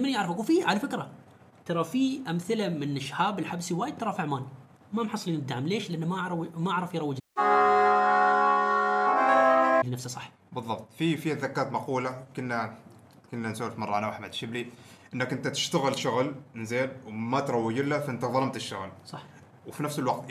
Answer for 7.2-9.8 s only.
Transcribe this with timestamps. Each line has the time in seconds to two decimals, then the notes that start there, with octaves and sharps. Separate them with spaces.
7.37 G#3 C#4 F#4 G#4
9.06 C4 E4 A4
9.17 C5
9.28 C#5
9.49 D#5
9.63 E5